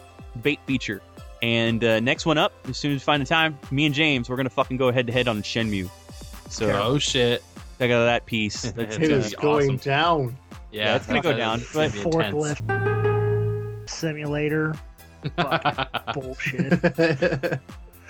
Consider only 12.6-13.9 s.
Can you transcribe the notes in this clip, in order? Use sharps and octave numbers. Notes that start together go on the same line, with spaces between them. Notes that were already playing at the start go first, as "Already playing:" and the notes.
Already playing: A1 A2 F3
G4
G#4
G#4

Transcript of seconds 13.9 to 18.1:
simulator. Bullshit.